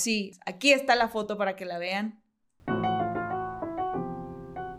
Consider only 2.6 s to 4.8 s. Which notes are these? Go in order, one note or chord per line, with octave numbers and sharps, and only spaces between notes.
A1 A2 F3 F#4 F#5
F#4 F#5
F4 F5
F4 F5
F#4 F#5
E4 E5
F#4 F#5
E2 C3 F3 G4 G5
F#4 F#5